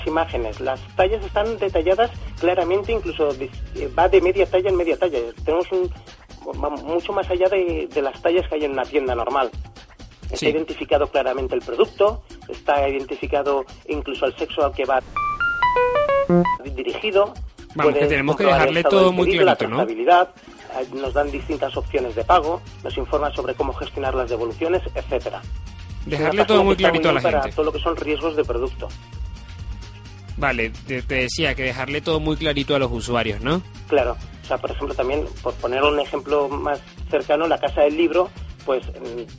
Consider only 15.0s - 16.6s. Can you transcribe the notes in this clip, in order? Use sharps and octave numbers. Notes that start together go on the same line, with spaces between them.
D6
F6
B5
B4
D5
C#5
F3
B5